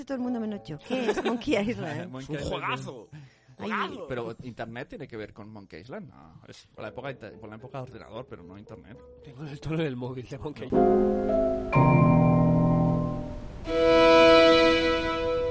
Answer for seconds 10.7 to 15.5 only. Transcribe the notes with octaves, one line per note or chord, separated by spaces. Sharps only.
G#3 C4 F#4 G#4 F5
E5
E1 C#2 A#5 C6 D7
E4 B4